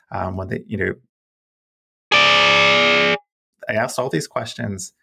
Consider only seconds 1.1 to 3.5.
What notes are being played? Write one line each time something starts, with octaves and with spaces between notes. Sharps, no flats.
G#4 D5